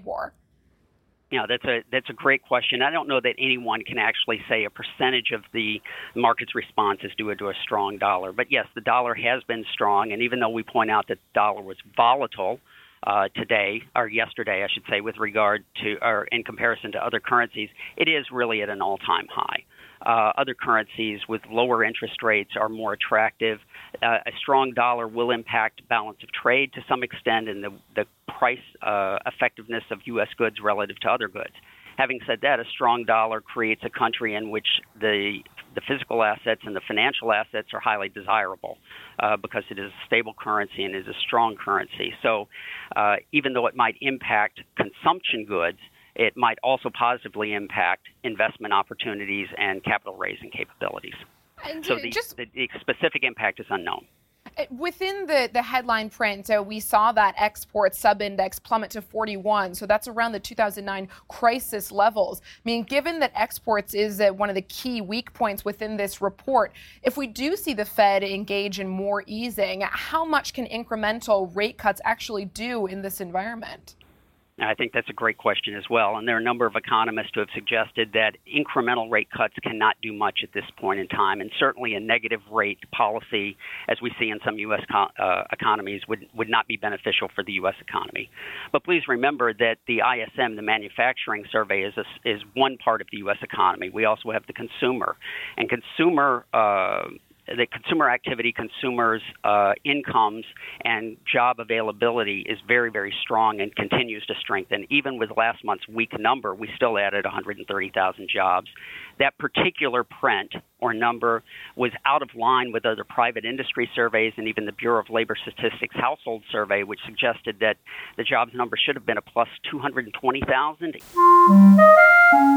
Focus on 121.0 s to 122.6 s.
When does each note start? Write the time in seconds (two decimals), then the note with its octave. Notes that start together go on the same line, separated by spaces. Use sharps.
121.16 F4
121.48 G3
121.78 D#5
121.97 F5
122.33 C#4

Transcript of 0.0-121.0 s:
war? Yeah, that's a that's a great question. I don't know that anyone can actually say a percentage of the market's response is due to a strong dollar. But yes, the dollar has been strong, and even though we point out that the dollar was volatile, uh, today or yesterday, I should say, with regard to or in comparison to other currencies, it is really at an all-time high. Uh, other currencies with lower interest rates are more attractive. Uh, a strong dollar will impact balance of trade to some extent and the, the price uh, effectiveness of U.S. goods relative to other goods. Having said that, a strong dollar creates a country in which the the physical assets and the financial assets are highly desirable uh, because it is a stable currency and is a strong currency. So, uh, even though it might impact consumption goods, it might also positively impact investment opportunities and capital raising capabilities. And so the, just, the, the specific impact is unknown. Within the, the headline print, uh, we saw that export subindex plummet to 41. So that's around the 2009 crisis levels. I mean, given that exports is uh, one of the key weak points within this report, if we do see the Fed engage in more easing, how much can incremental rate cuts actually do in this environment? I think that's a great question as well. And there are a number of economists who have suggested that incremental rate cuts cannot do much at this point in time. And certainly a negative rate policy, as we see in some U.S. Co- uh, economies, would, would not be beneficial for the U.S. economy. But please remember that the ISM, the manufacturing survey, is, a, is one part of the U.S. economy. We also have the consumer. And consumer. Uh, the consumer activity, consumers' uh, incomes, and job availability is very, very strong and continues to strengthen. Even with last month's weak number, we still added 130,000 jobs. That particular print or number was out of line with other private industry surveys and even the Bureau of Labor Statistics household survey, which suggested that the jobs number should have been a plus 220,000,